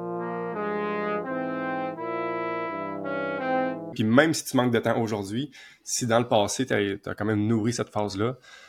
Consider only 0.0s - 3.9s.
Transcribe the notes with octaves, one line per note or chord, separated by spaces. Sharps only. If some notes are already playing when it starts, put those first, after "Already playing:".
Already playing: A#2 F3
A#3
G2 F3 G#3
G#2 E3 C4
A#2 F3 E4
G2 E3
C#4
G#2 E3 C4